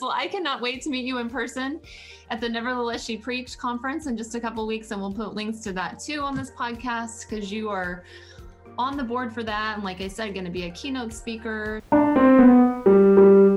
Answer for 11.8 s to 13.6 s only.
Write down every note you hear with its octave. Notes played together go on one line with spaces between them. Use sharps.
D4
C4
B3
G3
G3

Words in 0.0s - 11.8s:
Well, I cannot wait to meet you in person at the Nevertheless She Preached conference in just a couple weeks. And we'll put links to that too on this podcast because you are on the board for that. And like I said, going to be a keynote speaker.